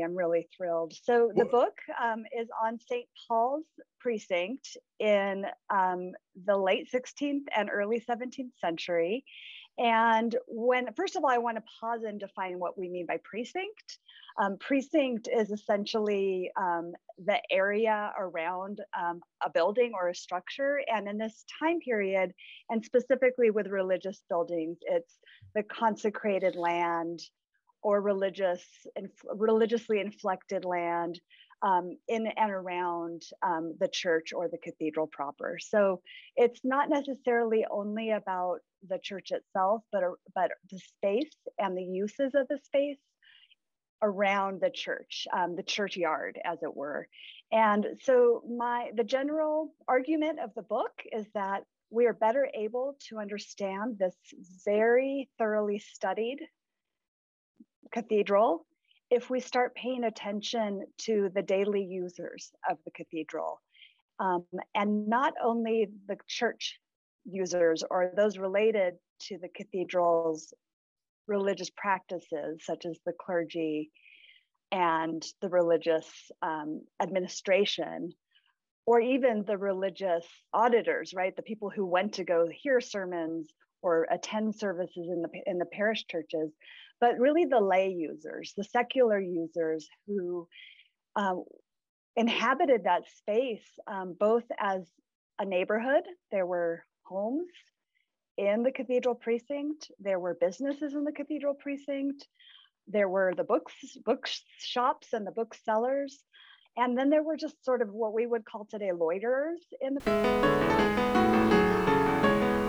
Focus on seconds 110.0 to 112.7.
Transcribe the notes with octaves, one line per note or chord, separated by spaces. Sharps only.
G#3 E5
B3
D3 C#5
E2
A4
G#3 G#4
B3
A2 F#4
A1
F#3 G#4
A3
C#3 A4
E2
G#3 C#5
B3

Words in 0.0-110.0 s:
I'm really thrilled. So the book um, is on St. Paul's precinct in um, the late 16th and early 17th century. And when, first of all, I want to pause and define what we mean by precinct. Um, precinct is essentially um, the area around um, a building or a structure. And in this time period, and specifically with religious buildings, it's the consecrated land, or religious and religiously inflected land um, in and around um, the church or the cathedral proper. So it's not necessarily only about the church itself, but but the space and the uses of the space around the church, um, the churchyard, as it were. And so my the general argument of the book is that we are better able to understand this very thoroughly studied cathedral if we start paying attention to the daily users of the cathedral um, and not only the church users or those related to the cathedral's religious practices, such as the clergy and the religious um, administration, or even the religious auditors, right? The people who went to go hear sermons or attend services in the in the parish churches, but really the lay users, the secular users who um, inhabited that space um, both as a neighborhood. There were homes in the cathedral precinct. There were businesses in the cathedral precinct. There were the books, bookshops and the booksellers. And then there were just sort of what we would call today loiterers in the